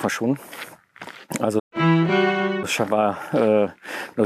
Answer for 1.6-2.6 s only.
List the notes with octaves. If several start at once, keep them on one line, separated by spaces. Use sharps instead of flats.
E3 E4
G3 F#4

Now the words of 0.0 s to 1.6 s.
verschwunden. Also